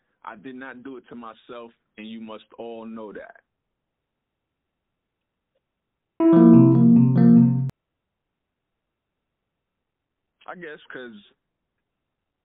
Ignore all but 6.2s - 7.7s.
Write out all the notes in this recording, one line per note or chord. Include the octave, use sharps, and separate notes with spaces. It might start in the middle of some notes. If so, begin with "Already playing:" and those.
Already playing: E4
F3 A#3
C3
F3 A#3
C3
F3 A#3
C3